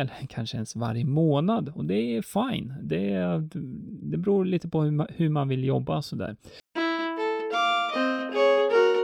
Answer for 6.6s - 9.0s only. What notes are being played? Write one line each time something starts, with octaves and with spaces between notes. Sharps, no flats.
E4
A4
F5 D6
C4 D#5
G#4 C#5
F#4 A#4